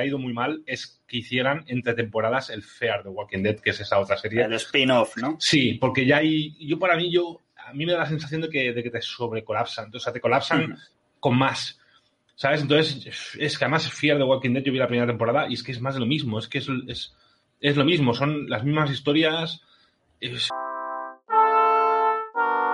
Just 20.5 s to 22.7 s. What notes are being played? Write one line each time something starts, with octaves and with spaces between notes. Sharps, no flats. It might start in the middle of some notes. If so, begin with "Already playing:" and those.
Already playing: C4 E4 G4
G#3 C#4 F4 A4
B3 D4 F#4 A#4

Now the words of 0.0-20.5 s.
ido muy mal es que hicieran entre temporadas el Fear de Walking Dead, que es esa otra serie. El spin-off, ¿no? Sí, porque ya hay, yo para mí, yo, a mí me da la sensación de que, de que te sobrecolapsan, o sea, te colapsan con más. ¿Sabes? Entonces, es que además Fear de Walking Dead yo vi la primera temporada y es que es más de lo mismo, es que es, es, es lo mismo, son las mismas historias, es